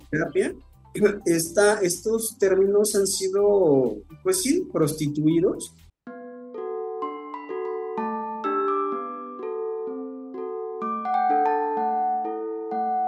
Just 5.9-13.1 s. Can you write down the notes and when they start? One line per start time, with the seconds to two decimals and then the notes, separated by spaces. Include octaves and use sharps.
6.07 B3
6.54 F#4 A4
7.02 D4 C6
7.34 B5
7.49 F#4 A4
7.65 B5
7.97 A3 A5
8.44 D4 G4 E6
8.68 D6
8.92 B3
9.39 F#4 A4
9.87 C4
10.34 F#4 A4
10.81 A3 D6
11.05 F#5
11.14 G5
11.30 D4 A4
11.46 A5
11.77 A3 F#5
12.24 E4 A4
12.71 A3 F#5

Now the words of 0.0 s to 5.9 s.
terapia, esta, estos términos han sido, pues sí, prostituidos